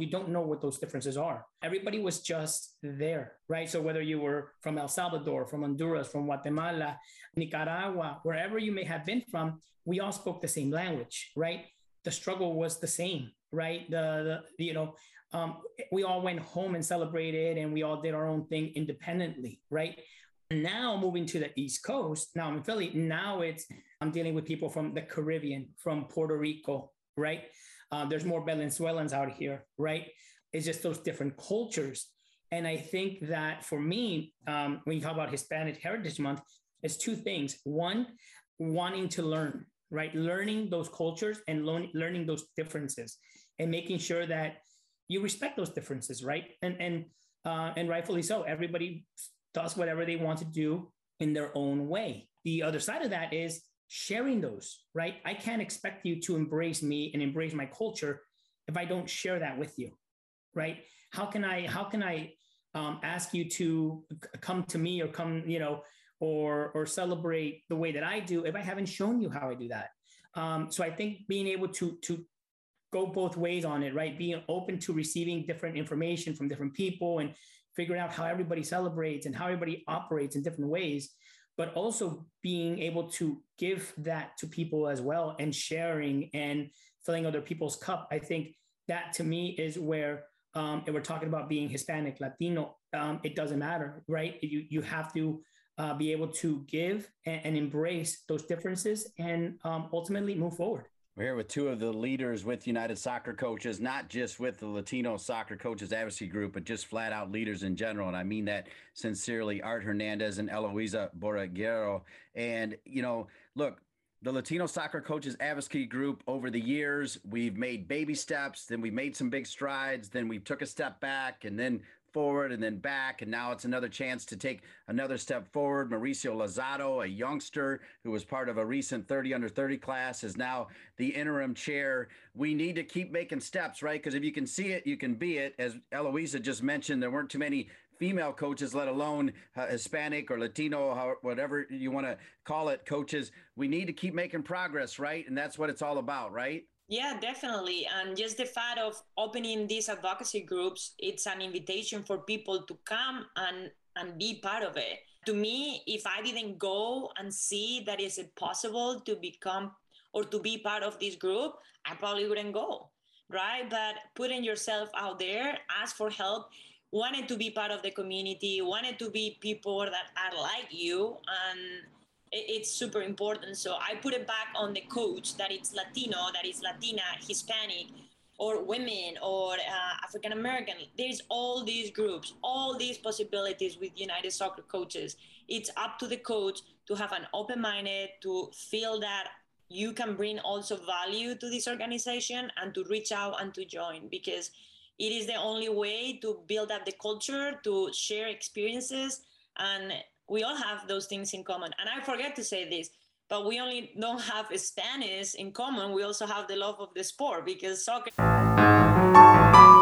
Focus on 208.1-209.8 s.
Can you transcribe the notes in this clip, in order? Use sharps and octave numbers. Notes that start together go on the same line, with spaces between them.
A1
A1
G#2
A1
F#3
G#2 A5 C#6
A1
F#3 B5 D6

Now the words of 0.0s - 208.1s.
you don't know what those differences are. Everybody was just there, right? So whether you were from El Salvador, from Honduras, from Guatemala, Nicaragua, wherever you may have been from, we all spoke the same language, right? The struggle was the same, right? The, the you know, um, we all went home and celebrated, and we all did our own thing independently, right? Now moving to the East Coast, now I'm in Philly. Now it's I'm dealing with people from the Caribbean, from Puerto Rico, right? Uh, there's more Venezuelans out here, right? It's just those different cultures. And I think that for me, um, when you talk about Hispanic Heritage Month, it's two things. One, wanting to learn, right? Learning those cultures and learn, learning those differences, and making sure that you respect those differences, right? And and uh, and rightfully so. Everybody does whatever they want to do in their own way. The other side of that is sharing those, right? I can't expect you to embrace me and embrace my culture if I don't share that with you, right? How can I, how can I um, ask you to come to me or come, you know, or, or celebrate the way that I do if I haven't shown you how I do that? Um, so I think being able to, to go both ways on it, right? Being open to receiving different information from different people and figuring out how everybody celebrates and how everybody operates in different ways, but also being able to give that to people as well and sharing and filling other people's cup. I think that to me is where, um, and we're talking about being Hispanic, Latino, um, it doesn't matter, right? You, you have to uh, be able to give and, and, embrace those differences and um, ultimately move forward. We're here with two of the leaders with United Soccer Coaches, not just with the Latino Soccer Coaches Advocacy Group, but just flat out leaders in general. And I mean that sincerely, Art Hernandez and Eloisa Borreguero. And, you know, look, the Latino Soccer Coaches Advocacy Group over the years, we've made baby steps, then we made some big strides, then we took a step back, and then forward and then back. And now it's another chance to take another step forward. Mauricio Lozado, a youngster who was part of a recent 30 under 30 class, is now the interim chair. We need to keep making steps, right? Because if you can see it, you can be it. As Eloisa just mentioned, there weren't too many female coaches, let alone uh, Hispanic or Latino, how, whatever you want to call it, coaches. We need to keep making progress, right? And that's what it's all about, right? Yeah, definitely. And just the fact of opening these advocacy groups, it's an invitation for people to come and, and be part of it. To me, if I didn't go and see that is it possible to become or to be part of this group, I probably wouldn't go. Right. But putting yourself out there, ask for help, wanted to be part of the community, wanted to be people that are like you and it's super important. So I put it back on the coach that it's Latino, that is Latina, Hispanic, or women, or uh, African American. There's all these groups, all these possibilities with United Soccer Coaches. It's up to the coach to have an open minded, to feel that you can bring also value to this organization and to reach out and to join because it is the only way to build up the culture, to share experiences, and we all have those things in common. And I forget to say this, but we only don't have Spanish in common. We also have the love of the sport because soccer